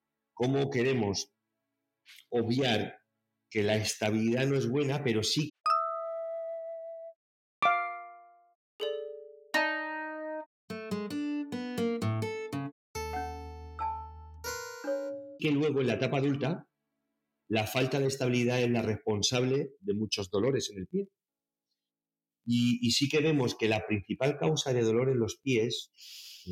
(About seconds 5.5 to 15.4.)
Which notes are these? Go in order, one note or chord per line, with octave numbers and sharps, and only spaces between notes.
E5 D#6 E6
F5 D6
G#4 A4 D5
D#4 D5 D#5 A5
A3
G#3
D4
B3
A#3
A2
A4
C#3
D#2 A4
C#4 F#5
G#5 A5 E6
A#4 B4 C6
D4 C#5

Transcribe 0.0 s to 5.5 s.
cómo queremos obviar que la estabilidad no es buena, pero sí